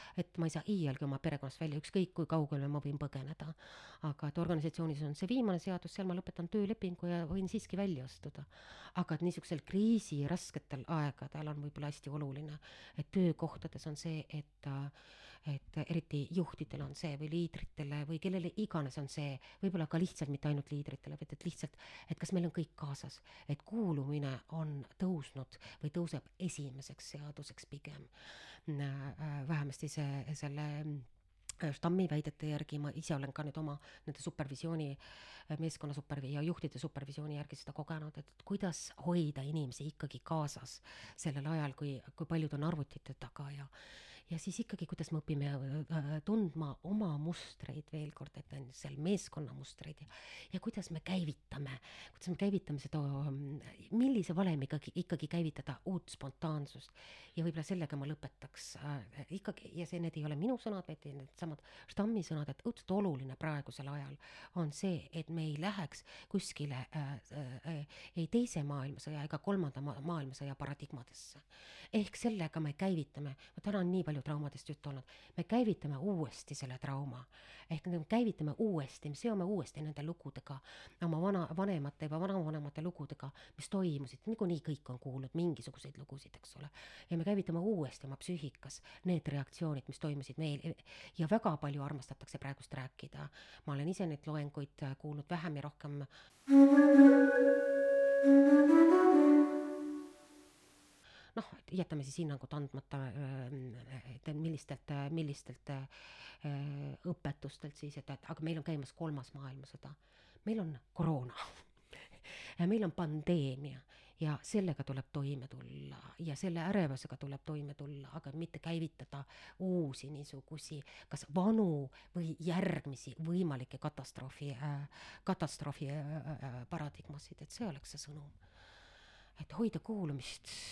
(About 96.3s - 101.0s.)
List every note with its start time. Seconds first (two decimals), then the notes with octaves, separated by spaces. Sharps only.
96.48 C#4
96.70 D4
96.77 C#5
96.92 C#4
97.07 B4
97.35 C#5
98.24 C#4
98.45 D4
98.67 E4
98.90 F#4
99.11 D4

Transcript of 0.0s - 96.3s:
et ma ei saa iialgi oma perekonnast välja, ükskõik kui kaugele ma võin põgeneda. aga et organisatsioonis on see viimane seadus, seal ma lõpetan töölepingu ja võin siiski välja astuda. aga et niisugusel kriisi rasketel aegadel on võib-olla hästi oluline, et töökohtades on see, et, et eriti juhtidel on see või liidritele või kellele iganes on see, võib-olla ka lihtsalt mitte ainult liidritele, vaid et lihtsalt, et kas meil on kõik kaasas, et kuulumine on tõusnud või tõuseb esimeseks seaduseks pigem. Äh, vähemasti see, selle Stammi väidete järgi, ma ise olen ka nüüd oma nende supervisiooni, äh, meeskonna supervi- ja juhtide supervisiooni järgi seda kogenud, et kuidas hoida inimesi ikkagi kaasas sellel ajal, kui, kui paljud on arvutite taga ja ja siis ikkagi, kuidas me õpime äh, tundma oma mustreid veel kord, et on seal meeskonna mustreid ja ja kuidas me käivitame, kuidas me käivitame seda, millise valemiga ikkagi käivitada uut spontaansust. ja võib-olla sellega ma lõpetaks äh, ikkagi ja see, need ei ole minu sõnad, vaid needsamad needsamad Stammi sõnad, et õudselt oluline praegusel ajal on see, et me ei läheks kuskile äh, äh, ei teise maailmasõja ega kolmanda ma maailmasõja paradigmadesse. ehk sellega me käivitame, täna on nii palju traumadest juttu olnud, me käivitame uuesti selle trauma. ehk me käivitame uuesti, me seome uuesti nende lugudega, oma vana, vanemate või vanavanemate lugudega, mis toimusid, niikuinii kõik on kuulnud mingisuguseid lugusid, eks ole. ja me käivitame uuesti oma psüühikas need reaktsioonid, mis toimusid meil ja väga palju armastatakse praegust rääkida. ma olen ise neid loenguid äh, kuulnud vähem ja rohkem